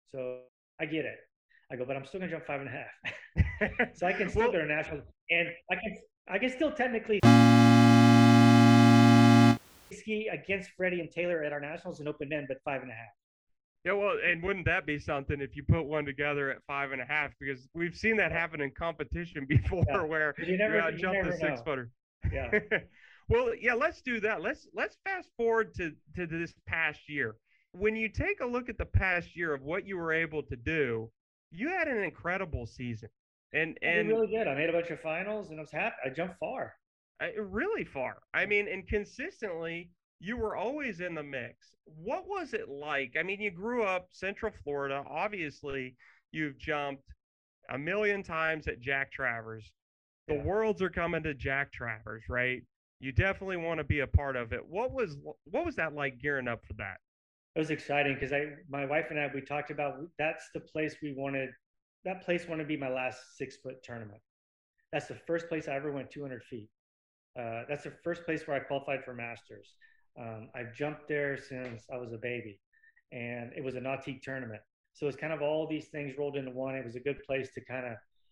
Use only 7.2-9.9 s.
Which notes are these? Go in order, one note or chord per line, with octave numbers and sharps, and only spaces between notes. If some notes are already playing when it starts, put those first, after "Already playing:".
A#2 A#3 C#4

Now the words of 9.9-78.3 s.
ski against Freddie and Taylor at our nationals and open men, but five and a half. Yeah, well, and wouldn't that be something if you put one together at five and a half? Because we've seen that happen in competition before, yeah. where you never you, jump the six footer. Yeah. well, yeah, let's do that. Let's let's fast forward to to this past year. When you take a look at the past year of what you were able to do, you had an incredible season. And and really good. I made a bunch of finals, and I was happy. I jumped far. I, really far. I mean, and consistently you were always in the mix. What was it like? I mean, you grew up Central Florida. Obviously, you've jumped a million times at Jack Travers. The yeah. worlds are coming to Jack Travers, right? You definitely want to be a part of it. What was what was that like gearing up for that? It was exciting because I my wife and I we talked about that's the place we wanted that place wanted to be my last six foot tournament. That's the first place I ever went 200 feet. Uh, that's the first place where I qualified for masters. Um, I've jumped there since I was a baby, and it was a Nautique tournament. So it's kind of all these things rolled into one. It was a good place to kind of